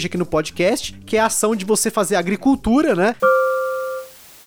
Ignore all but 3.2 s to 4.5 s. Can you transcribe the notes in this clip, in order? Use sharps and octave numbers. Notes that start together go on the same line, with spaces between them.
C5 D6 F6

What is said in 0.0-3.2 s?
Age aqui no podcast, que é a ação de você fazer agricultura, né?